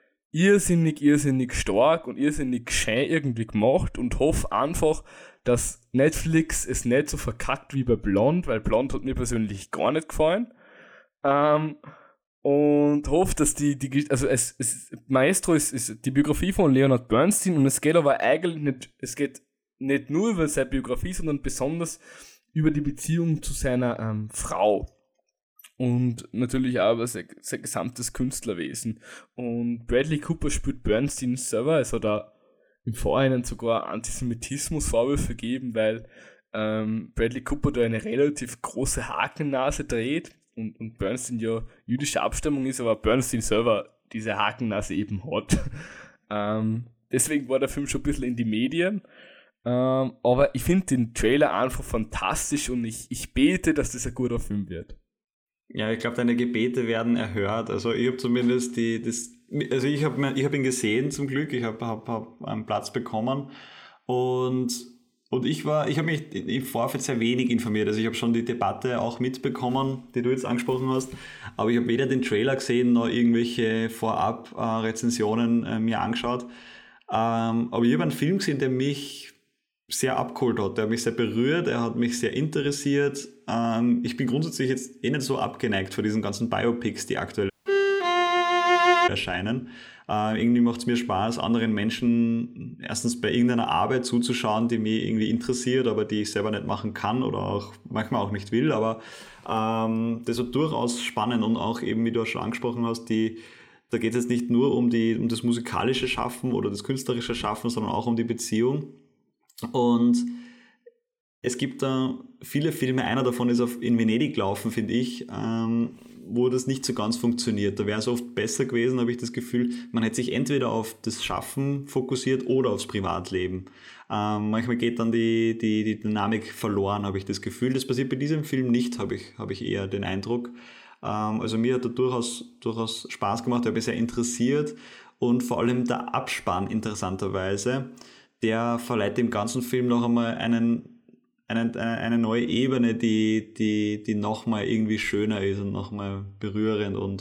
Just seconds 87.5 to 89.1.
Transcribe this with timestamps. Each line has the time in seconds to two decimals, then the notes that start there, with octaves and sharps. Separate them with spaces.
87.68 G4
88.02 F4